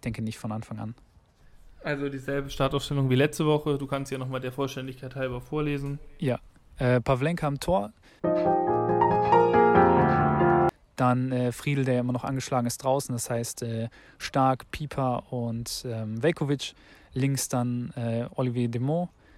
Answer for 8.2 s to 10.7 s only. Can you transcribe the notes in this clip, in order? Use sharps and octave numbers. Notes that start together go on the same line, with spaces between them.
F3 D#4 D#5
F3 G4 G5
A#2 G#4 G#5
F3 G#4 G#5
A#5
F3 G#4 G#5
G#5
F3 A#4 A#5
A#3 G#4 G#5
F2 G4 G5
D2
D2
F3 F4 F5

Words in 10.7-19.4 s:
dann äh, Friedel, der immer noch angeschlagen ist draußen, das heißt äh, Stark, Pieper und ähm, Velkovic. Links dann äh, Olivier Demont,